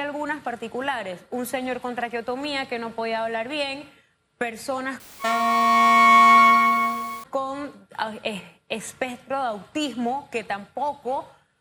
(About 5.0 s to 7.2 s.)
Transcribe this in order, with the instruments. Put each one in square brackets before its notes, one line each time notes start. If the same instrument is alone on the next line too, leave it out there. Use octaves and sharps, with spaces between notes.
[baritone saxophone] A#3 [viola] C#6